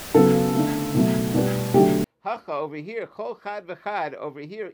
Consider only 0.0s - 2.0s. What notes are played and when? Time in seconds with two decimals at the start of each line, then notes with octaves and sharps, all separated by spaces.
0.14 C#3 F#3 B3 A4
0.54 D3 A3
0.94 B2 F#3 A3
1.34 B2 G3 B3
1.74 D3 F#3 A3 G4